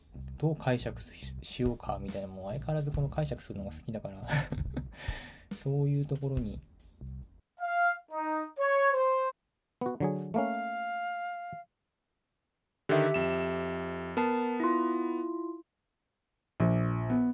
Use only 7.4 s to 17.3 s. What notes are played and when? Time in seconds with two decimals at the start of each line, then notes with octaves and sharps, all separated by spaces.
7.60 F5
8.11 D#4
8.59 C#5
8.92 C5
9.81 B3 F#4
10.00 D3 F#3 G#4
10.34 A3 A#3 C#4 F5
12.89 D3 D#3 G4 E5
13.14 F2 E7
14.17 B3 A#4 A5 C7
14.60 E4 F4
16.60 A#1
17.10 B3